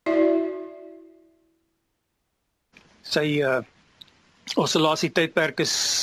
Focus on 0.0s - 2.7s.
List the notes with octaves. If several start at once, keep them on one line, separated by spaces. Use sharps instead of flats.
E4 F#4 D5 E5